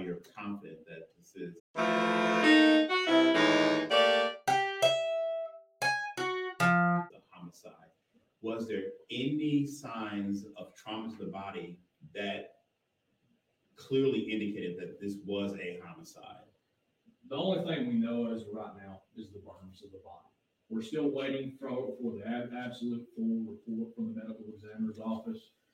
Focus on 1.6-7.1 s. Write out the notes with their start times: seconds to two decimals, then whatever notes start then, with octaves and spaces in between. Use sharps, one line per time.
1.76 D2 E3 F3 A3
2.42 A3 A#3 D#4
2.89 F#4
3.07 G2 C3 E4
3.34 D#2 A2 E3 G#3 D#4
3.90 A3 A#3 G4 D5
4.48 G4
4.82 E5
5.82 G#5
6.17 F#4
6.60 F3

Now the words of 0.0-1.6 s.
you're confident that this is